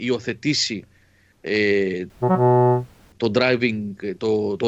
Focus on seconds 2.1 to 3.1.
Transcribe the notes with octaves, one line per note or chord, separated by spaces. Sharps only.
B2
F#3
B2